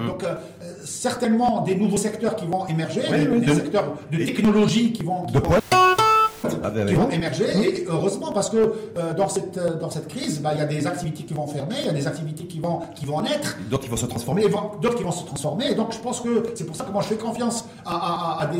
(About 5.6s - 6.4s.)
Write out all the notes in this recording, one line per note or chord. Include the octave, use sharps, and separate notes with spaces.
F#4
A4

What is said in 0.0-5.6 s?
donc euh, certainement des nouveaux secteurs qui vont émerger, des, secteurs de technologie qui vont, qui vont,